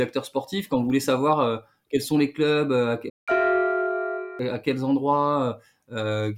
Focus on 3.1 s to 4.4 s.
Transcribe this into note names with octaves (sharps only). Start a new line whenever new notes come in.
F#4 G#4 E5 F5 F6 D7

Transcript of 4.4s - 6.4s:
à, quels endroits, quel,